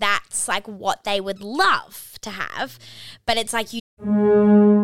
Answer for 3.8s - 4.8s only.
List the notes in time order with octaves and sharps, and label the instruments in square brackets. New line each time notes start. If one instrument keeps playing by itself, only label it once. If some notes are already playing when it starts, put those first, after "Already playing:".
[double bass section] G#3